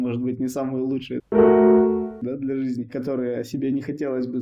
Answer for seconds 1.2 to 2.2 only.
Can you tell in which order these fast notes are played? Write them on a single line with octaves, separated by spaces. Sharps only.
A3 A#4 F#4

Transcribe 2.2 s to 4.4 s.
да, для жизни, которые о себе не хотелось бы